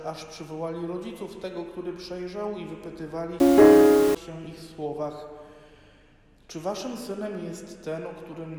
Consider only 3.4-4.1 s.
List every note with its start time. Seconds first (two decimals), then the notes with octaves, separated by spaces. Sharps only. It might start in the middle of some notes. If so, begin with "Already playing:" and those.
Already playing: C#4 F4
3.58 D#4 G#4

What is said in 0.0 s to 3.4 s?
aż przywołali rodziców tego, który przejrzał i wypytywali